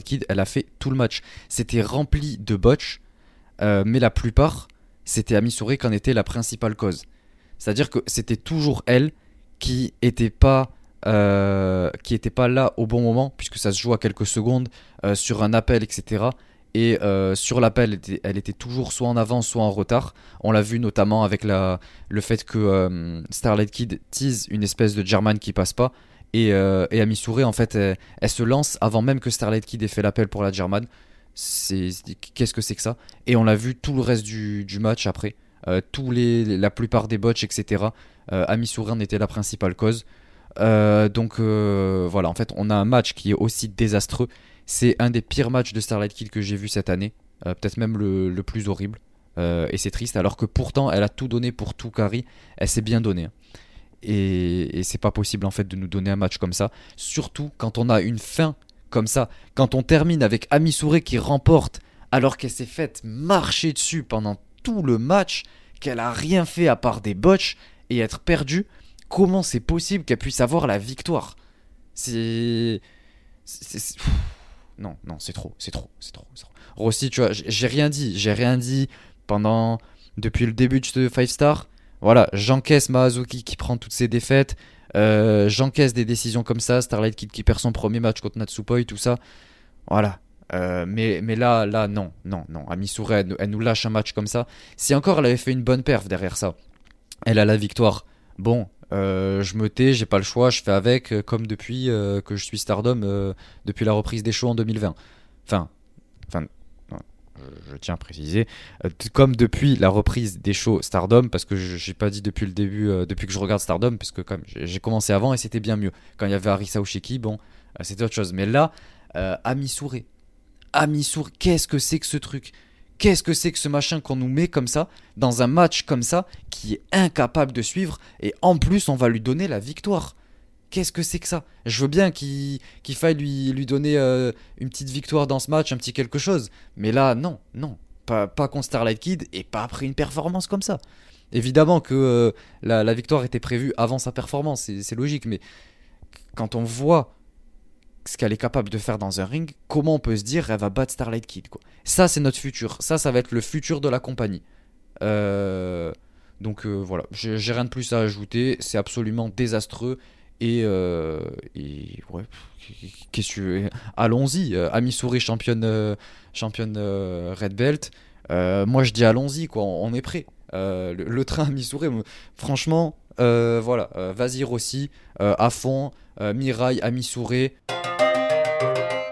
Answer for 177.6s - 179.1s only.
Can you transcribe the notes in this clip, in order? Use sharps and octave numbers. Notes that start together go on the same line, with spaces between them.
F3 F5
F3
C4 D#5
C4
D#3
D#3
C3
F3
C4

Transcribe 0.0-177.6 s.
Kid, elle a fait tout le match. C'était rempli de botch, euh, mais la plupart, c'était Ami Souré qui en était la principale cause. C'est-à-dire que c'était toujours elle pas qui était pas là au bon moment puisque ça se joue à quelques secondes sur un appel etc et euh, sur l'appel, elle, était toujours soit en avance, soit en retard. On l'a vu notamment avec le fait que euh, Starlight Kid tease une espèce de German qui passe pas. Et, euh, et en fait, elle, se lance avant même que Starlight Kid ait fait l'appel pour la German. Qu'est-ce que c'est que ça? Et on l'a vu tout le reste du, match après. tous les, la plupart des botches, etc. Ami Souré en était la principale cause. donc voilà, en fait, on a un match qui est aussi désastreux c'est un des pires matchs de Starlight Kid que j'ai vu cette année, euh, peut-être même le, plus horrible. Euh, et c'est triste, alors que pourtant elle a tout donné pour tout Carrie, elle s'est bien donnée. Hein. Et, c'est pas possible en fait de nous donner un match comme ça, surtout quand on a une fin comme ça, quand on termine avec Ami Souré qui remporte alors qu'elle s'est faite marcher dessus pendant tout le match, qu'elle a rien fait à part des botches et être perdue, comment c'est possible qu'elle puisse avoir la victoire? C'est non, non, c'est trop, c'est trop, c'est trop, trop. Rossi, tu vois, j'ai rien dit, j'ai rien dit pendant depuis le début de 5 Star. Voilà, j'encaisse Mahazuki qui prend toutes ses défaites, euh, j'encaisse des décisions comme ça, Starlight qui, qui, perd son premier match contre Natsupoi, tout ça. Voilà. Euh, mais, mais là, là, non, non, non. Amisure, elle, elle, nous lâche un match comme ça. Si encore elle avait fait une bonne perf derrière ça, elle a la victoire. Bon, euh, je me tais, j'ai pas le choix, je fais avec, comme depuis que je suis Stardom, depuis la reprise des shows en 2020. Enfin, enfin je, tiens à préciser, comme depuis la reprise des shows Stardom, parce que j'ai pas dit depuis le début, depuis que je regarde Stardom, puisque comme j'ai commencé avant et c'était bien mieux. Quand il y avait Arisa Ushiki, bon, c'était autre chose. Mais là, Ami Souré, Ami Souré, qu'est-ce que c'est que ce truc? Qu'est-ce que c'est que ce machin qu'on nous met comme ça, dans un match comme ça, qui est incapable de suivre, et en plus on va lui donner la victoire Qu'est-ce que c'est que ça? Je veux bien qu'il faille lui, donner euh, une petite victoire dans ce match, un petit quelque chose. Mais là, non, non. Pas, contre Starlight Kid et pas après une performance comme ça. Évidemment que euh, la, victoire était prévue avant sa performance, c'est logique, mais quand on voit ce qu'elle est capable de faire dans un ring, comment on peut se dire elle va battre Starlight Kid. Ça c'est notre futur, ça ça va être le futur de la compagnie. Euh, donc voilà, j'ai rien de plus à ajouter, c'est absolument désastreux et, euh, ouais, qu'est-ce que allons-y, Ami Souris championne championne Red Belt. moi je dis allons-y quoi, on, est prêt. Le, train Souris, franchement, voilà, vas-y Rossi, à fond. Euh, Mirai, Amisure,